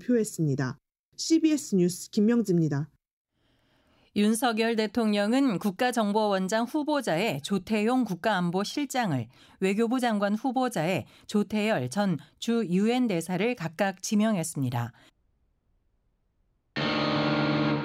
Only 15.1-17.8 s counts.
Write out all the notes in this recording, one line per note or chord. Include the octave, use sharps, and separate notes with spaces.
D2 D#3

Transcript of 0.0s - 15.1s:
표했습니다. CBS 뉴스 김명지입니다. 윤석열 대통령은 국가정보원장 후보자의 조태용 국가안보실장을 외교부 장관 후보자의 조태열 전 주 유엔 대사를 각각 지명했습니다.